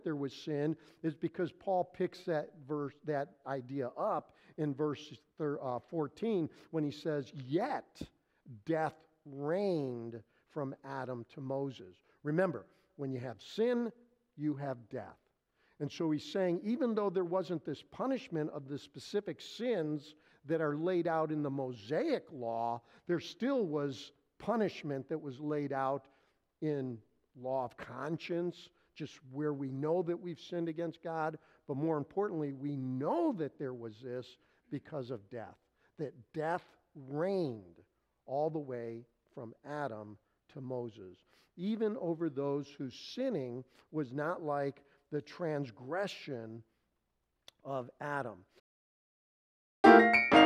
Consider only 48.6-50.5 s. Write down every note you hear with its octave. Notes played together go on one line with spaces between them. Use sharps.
A3 A#3 E4 F4 G4
F5 A#6
C#7 D7
G#1 D#4 F5 F7